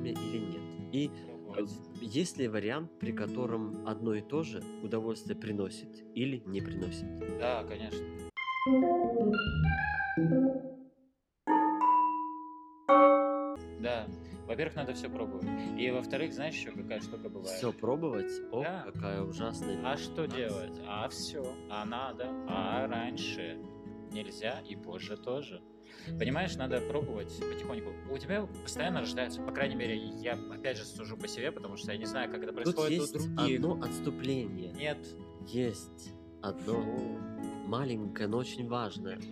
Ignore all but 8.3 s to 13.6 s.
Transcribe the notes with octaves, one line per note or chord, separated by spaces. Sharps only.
C6
C4
F4
A#3
G#3
F6
D#2
G5
G#5
G5
E3
C4
D#4 E4 A4
B5
D4 C#5 G5 C#6 E6